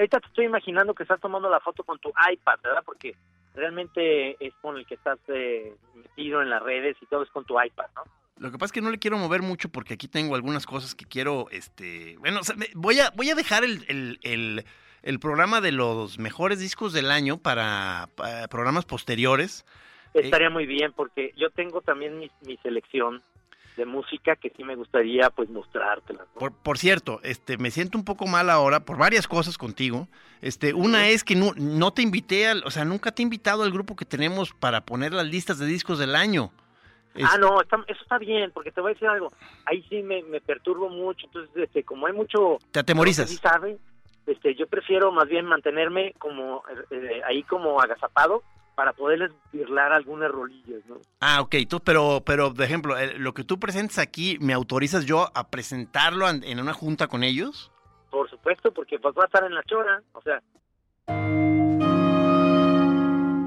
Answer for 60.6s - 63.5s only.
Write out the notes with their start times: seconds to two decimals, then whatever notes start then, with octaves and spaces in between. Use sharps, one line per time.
61.08 D#2 G#2 F5
61.80 F3 C#4 D#5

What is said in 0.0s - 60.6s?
Ahorita te estoy imaginando que estás tomando la foto con tu iPad, ¿verdad? Porque realmente es con el que estás eh, metido en las redes y todo es con tu iPad, ¿no? Lo que pasa es que no le quiero mover mucho porque aquí tengo algunas cosas que quiero, este, bueno, voy a voy a dejar el, el, programa de los mejores discos del año para, programas posteriores. Estaría muy bien porque yo tengo también mi, mi selección de música que sí me gustaría pues mostrártela. Por, por cierto, este me siento un poco mal ahora por varias cosas contigo. Este, una es que no, no te invité al, o sea, nunca te he invitado al grupo que tenemos para poner las listas de discos del año. Ah, no, eso está bien, porque te voy a decir algo. Ahí sí me, me perturbo mucho, entonces, este, como hay mucho... Te atemorizas. sabe, este, yo prefiero más bien mantenerme como eh, ahí como agazapado para poderles birlar algunas rolillas, ¿no? Ah, ok, tú, pero, pero, por ejemplo, lo que tú presentes aquí, ¿me autorizas yo a presentarlo en una junta con ellos? Por supuesto, porque pues va a estar en la chora, o sea,